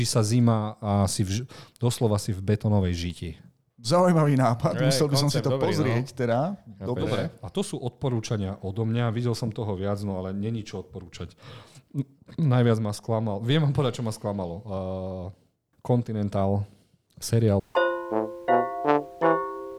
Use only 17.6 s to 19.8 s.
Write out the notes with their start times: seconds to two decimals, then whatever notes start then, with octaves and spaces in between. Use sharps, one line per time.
17.75 F4 C5 E5 A5 C6
18.12 A2
18.48 B2 E4 G4 C5 F5
18.85 D3
19.21 E3 E4 G4 C5 E5